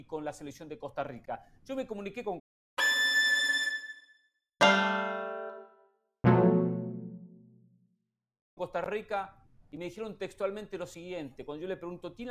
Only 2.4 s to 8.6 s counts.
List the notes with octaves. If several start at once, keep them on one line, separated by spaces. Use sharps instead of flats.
A6
G3 A3 F5
B2 F3 F#3 A3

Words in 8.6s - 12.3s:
Costa Rica y me dijeron textualmente lo siguiente, cuando yo le pregunto, ¿tiene